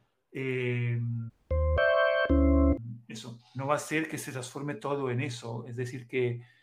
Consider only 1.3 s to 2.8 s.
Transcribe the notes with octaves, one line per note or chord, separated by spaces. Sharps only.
D#2 C5
C5 D5 E5 C#6 G6
D2 C#4 E4 C5